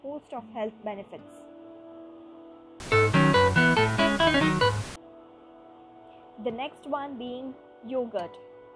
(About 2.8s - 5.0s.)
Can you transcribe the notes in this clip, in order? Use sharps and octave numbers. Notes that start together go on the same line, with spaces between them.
G#2 A4
D#3 F#3 C#4
F#2 B4
E3 B3
A2 A4
G#3 C#4 E4
D#2 E4
D#4
C#4
D#3 F#3 D#4
G#2 B4